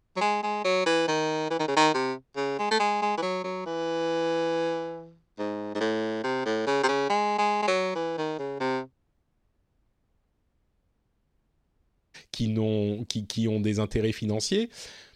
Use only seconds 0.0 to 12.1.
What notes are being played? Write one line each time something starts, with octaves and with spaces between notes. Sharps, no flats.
F#3
G#3
G#3
F#3
E3
D#3
E3
D#3
C#3
D#3
C3
C#3
G#3
A3
G#3
G#3
E3
F#3
F#3
E3
G#2
G#2
A2
C3
A2
C#3
C3
C#3
G#3
G#3
G#3
F#3
E3
D#3
C#3
C3